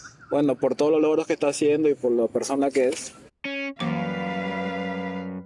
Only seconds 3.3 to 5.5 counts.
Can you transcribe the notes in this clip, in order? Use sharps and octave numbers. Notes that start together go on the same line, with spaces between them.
C#4
F#2 E3 G3 A#3 B4 F5 D6